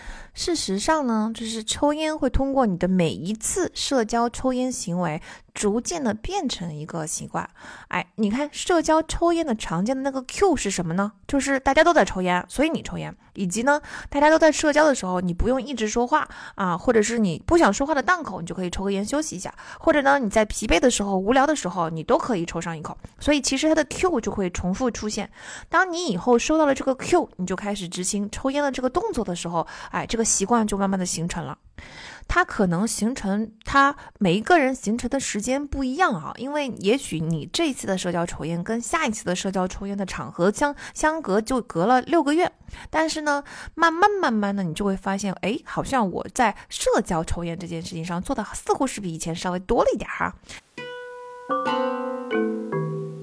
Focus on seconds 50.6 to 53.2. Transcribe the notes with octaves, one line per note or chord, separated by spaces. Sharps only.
B4
C#4 C5 D6
B3 C4 C5 A5 B5
A3 E4 A4
D#3 G4